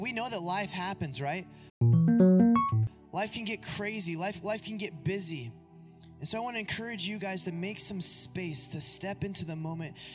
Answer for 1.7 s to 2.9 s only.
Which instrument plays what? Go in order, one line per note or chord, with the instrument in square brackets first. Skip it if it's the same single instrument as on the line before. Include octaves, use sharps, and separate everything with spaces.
[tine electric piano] A#2
E3
A#3
F#3
A#3
C#6
A2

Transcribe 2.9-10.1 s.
Life can get crazy. Life life can get busy. And so I want to encourage you guys to make some space to step into the moment